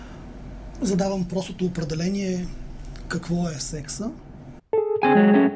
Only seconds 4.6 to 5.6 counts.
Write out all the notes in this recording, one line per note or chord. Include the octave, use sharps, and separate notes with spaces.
G#4 A4
D3 C4 G#4 G5 G#5 G#6
F#3 G#3
F#3 A3 C#4